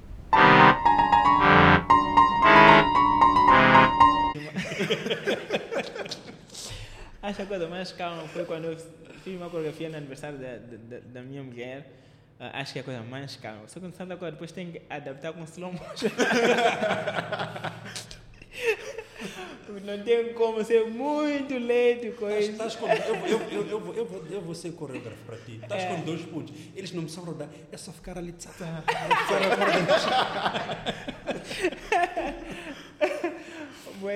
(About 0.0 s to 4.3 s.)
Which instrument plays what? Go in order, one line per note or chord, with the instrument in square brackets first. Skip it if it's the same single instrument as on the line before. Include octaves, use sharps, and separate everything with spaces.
[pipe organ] C3 D#3 G3 B3 [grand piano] A5 B5
[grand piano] A#5 C6
G#5 A#5
G#5 A#5
G#5 A#5
B5 C#6
[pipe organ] F2 D3 G3
[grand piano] A#5 C6
A#5 C6
[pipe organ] D#3 G#3 C#4 E4 A4 [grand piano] C6
[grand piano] B5
A#5 C6
B5 C#6
A#5 C6
B5
[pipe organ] C3 E3 G#3 [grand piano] A#5 C6
[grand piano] A#5 C6
A#5 C6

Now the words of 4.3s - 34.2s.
uma. Acho que a coisa mais calma foi quando eu fiz uma coreografia no aniversário da, da, da- minha mulher. Ah, acho que é a coisa mais calma. Só que no agora depois tem que adaptar com slow motion. Não tem como ser muito lento com isso. Estás com, eu, eu, eu, eu, vou- eu, vou, eu vou ser coreógrafo para ti. Estás É. com dois pontos. Eles não precisam rodar, é só ficar ali. Tsa, boa